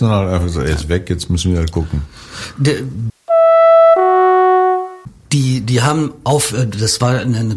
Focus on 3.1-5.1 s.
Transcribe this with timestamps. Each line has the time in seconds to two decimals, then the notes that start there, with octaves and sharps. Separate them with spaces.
3.30 E5
3.97 F#4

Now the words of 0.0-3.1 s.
sondern einfach so, er ist weg, jetzt müssen wir halt gucken. Die,